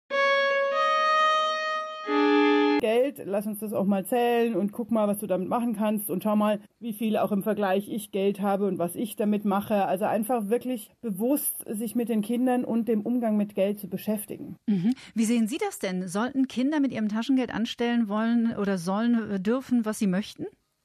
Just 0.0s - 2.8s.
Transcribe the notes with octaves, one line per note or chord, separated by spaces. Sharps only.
C#5
D#5
D4 G#4